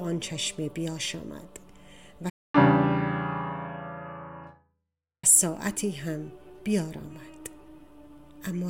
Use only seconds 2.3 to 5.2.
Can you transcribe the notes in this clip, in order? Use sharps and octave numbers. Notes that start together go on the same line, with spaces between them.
E2 C#3 G3 D4